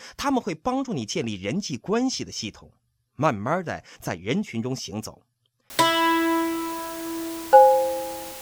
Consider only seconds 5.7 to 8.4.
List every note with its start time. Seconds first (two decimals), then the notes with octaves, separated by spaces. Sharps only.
5.79 E4
7.53 C5 G#5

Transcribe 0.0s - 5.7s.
他们会帮助你建立人际关系的系统，慢慢的在人群中行走。